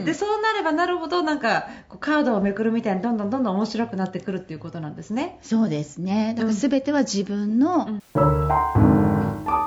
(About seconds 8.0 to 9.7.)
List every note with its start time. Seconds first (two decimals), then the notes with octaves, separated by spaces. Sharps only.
8.15 D2 A#4 C#5 B5 E6
8.49 E5 F#5 G5 A#5 C6
8.75 G#1 F2 G#2 D3
9.46 A5 D6 D#6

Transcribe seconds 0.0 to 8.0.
でそうなればなるほどなんかカードをめくるみたいにどんどんどんどん面白くなってくるっていうことなんですね。そうですね。だから全ては自分のうん。